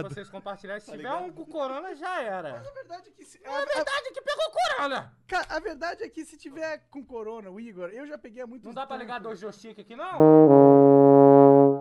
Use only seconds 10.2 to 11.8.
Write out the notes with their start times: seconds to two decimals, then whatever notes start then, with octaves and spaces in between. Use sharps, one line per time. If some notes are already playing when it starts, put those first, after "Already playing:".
Already playing: D#3
10.47 C#3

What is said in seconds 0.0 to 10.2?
vendo vocês compartilhar. Se Tá tiver ligado? um com corona, já era. A verdade é que se, É verdade que pegou corona! Cara, a verdade é que se tiver com corona, o Igor, eu já peguei há muito Não dá pra ligar dois joystick aqui, não?